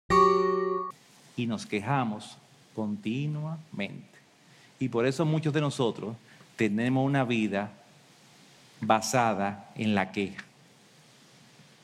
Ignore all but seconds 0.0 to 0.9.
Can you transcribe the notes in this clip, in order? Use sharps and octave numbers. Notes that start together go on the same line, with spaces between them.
F#3 G4 C#6 D6 A#6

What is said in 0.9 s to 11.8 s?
y nos quejamos continuamente. Y por eso muchos de nosotros tenemos una vida basada en la queja.